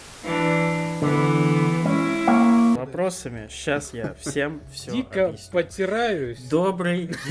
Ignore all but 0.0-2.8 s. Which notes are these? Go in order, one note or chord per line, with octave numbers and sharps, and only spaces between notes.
E3 D4
D3 E3 B3
G#3 C#4 E4
A#3 C#5 F5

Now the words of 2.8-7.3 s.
вопросами. Сейчас я всем все Дико объясню. потираюсь. Добрый